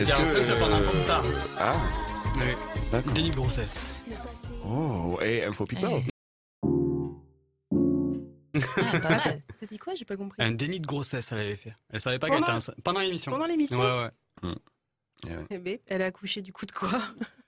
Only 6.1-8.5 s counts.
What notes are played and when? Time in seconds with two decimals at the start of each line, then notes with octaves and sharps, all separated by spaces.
6.63 D#2 C#3 F3
7.71 F2 D3 F3 A3 C#4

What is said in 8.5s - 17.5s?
Ah, pas mal. T'as dit quoi? J'ai pas compris. Un déni de grossesse, elle avait fait. Elle savait pas qu'elle Pendant- était enceinte. Pendant l'émission. Pendant l'émission Ouais, ouais. Eh ben, Elle a accouché du coup de quoi?